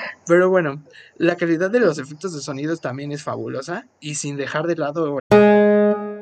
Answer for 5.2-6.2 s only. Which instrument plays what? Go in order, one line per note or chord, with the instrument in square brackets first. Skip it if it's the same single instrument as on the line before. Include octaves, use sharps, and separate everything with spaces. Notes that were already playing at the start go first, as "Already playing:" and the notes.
[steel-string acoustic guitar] G#3